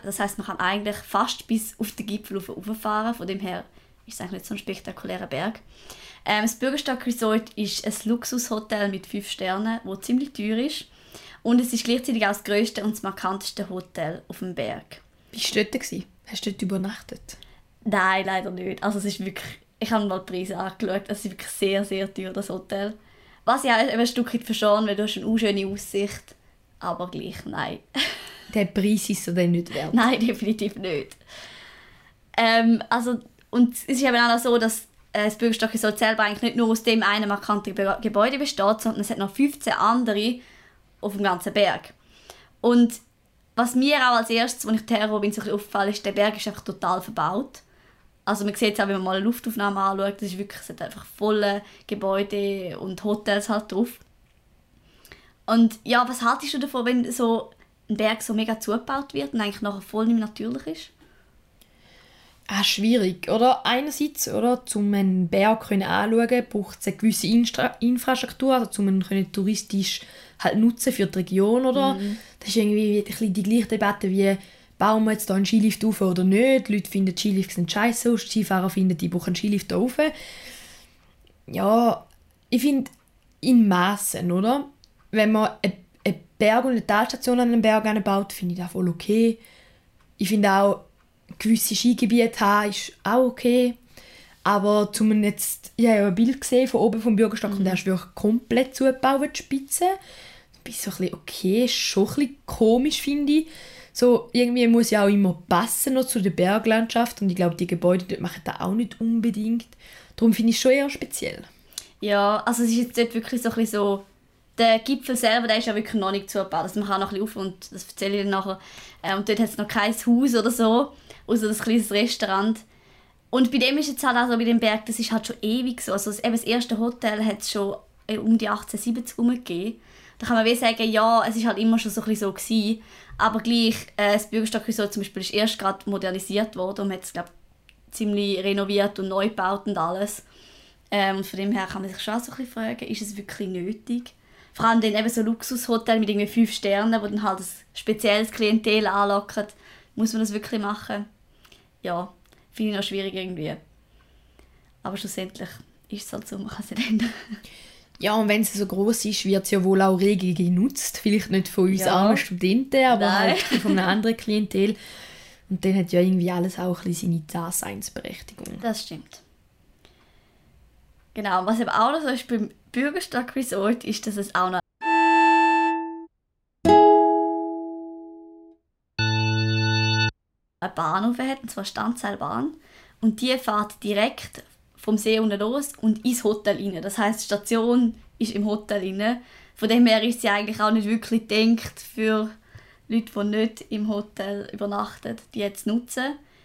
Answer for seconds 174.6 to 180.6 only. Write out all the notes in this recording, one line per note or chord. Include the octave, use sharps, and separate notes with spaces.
E4 A5
E4 G#4
A2 A5 F#6